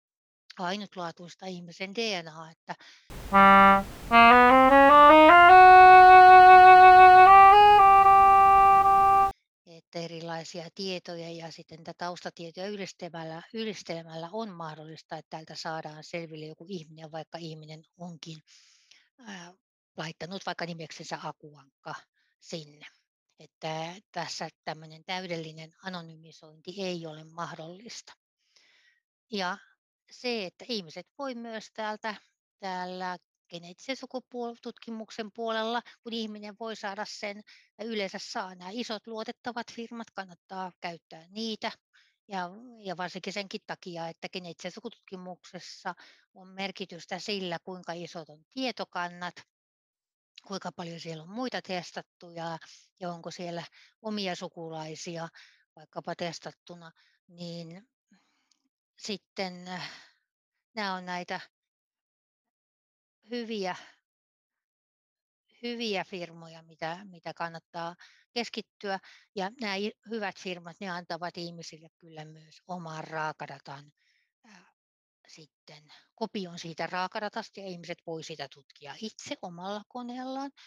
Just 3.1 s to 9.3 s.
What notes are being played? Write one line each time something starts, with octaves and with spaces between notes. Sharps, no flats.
G3
A#3
B3
C4
C#4
D4
D#4
F4
F#4
G4
G#4
G4
G4
G4